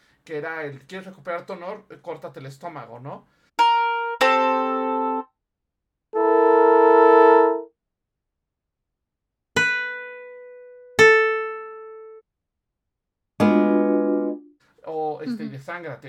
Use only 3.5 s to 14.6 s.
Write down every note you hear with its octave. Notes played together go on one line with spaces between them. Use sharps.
A#4
C4 G4 A4
E4 A4 A#4
B4
A4
G#3 B3 D4 F4 F#4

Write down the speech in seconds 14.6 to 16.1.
O este, Ujú. desángrate.